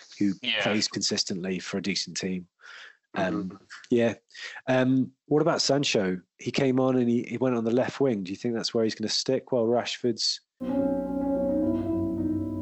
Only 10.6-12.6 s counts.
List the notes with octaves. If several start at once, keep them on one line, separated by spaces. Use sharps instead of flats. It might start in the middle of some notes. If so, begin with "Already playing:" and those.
Already playing: B1 C4
C#4
B1
B1 C#4
C#4
B1 C#4
D#4
G1 E4
E4
F#2
G1 D#4